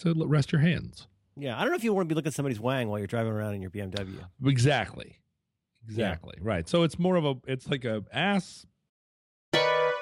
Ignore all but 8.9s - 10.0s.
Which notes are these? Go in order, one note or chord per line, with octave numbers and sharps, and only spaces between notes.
D#3 B4 D5 B5 C#6